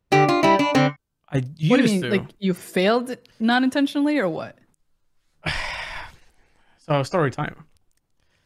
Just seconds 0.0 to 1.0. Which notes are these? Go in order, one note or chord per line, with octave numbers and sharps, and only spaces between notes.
D3 G4
F4
G3 E4
D4
D3 C4